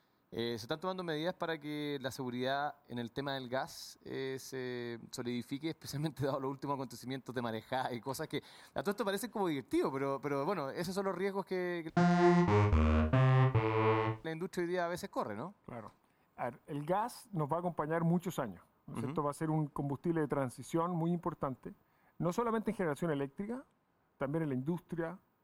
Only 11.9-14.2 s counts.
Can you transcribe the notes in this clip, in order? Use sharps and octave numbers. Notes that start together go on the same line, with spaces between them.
F3
G#2
D#2
C3
A2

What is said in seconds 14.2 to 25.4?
la industria hoy día a veces corre, ¿no? Claro. A ver, el gas nos va a acompañar muchos años. ¿no es cierto? Va a ser un combustible de transición muy importante, no solamente en generación eléctrica, también en la industria,